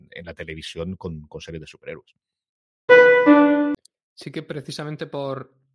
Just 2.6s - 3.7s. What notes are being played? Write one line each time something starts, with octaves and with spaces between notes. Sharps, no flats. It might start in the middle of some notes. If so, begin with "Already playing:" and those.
B4
D4